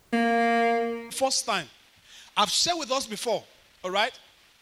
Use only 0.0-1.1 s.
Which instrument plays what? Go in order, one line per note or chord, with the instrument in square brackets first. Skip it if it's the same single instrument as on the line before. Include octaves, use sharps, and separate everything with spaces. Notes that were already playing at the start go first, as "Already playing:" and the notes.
[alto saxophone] A#3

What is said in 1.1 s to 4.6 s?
first time. I've shared with us before, all right,